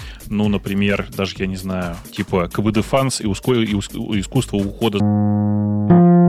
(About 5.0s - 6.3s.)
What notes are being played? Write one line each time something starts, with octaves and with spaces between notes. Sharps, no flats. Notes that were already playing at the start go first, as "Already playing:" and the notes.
Already playing: G#2
F3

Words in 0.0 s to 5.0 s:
ну, например, даже я не знаю, типа КБД Фанс и, уско- и ус- искусство ухода